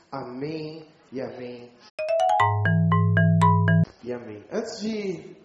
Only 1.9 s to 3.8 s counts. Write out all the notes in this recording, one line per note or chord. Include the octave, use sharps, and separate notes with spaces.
D#5
E5
F#5
G#5
G#2 A#5
E3
G#2
E3
G#2 B5
E3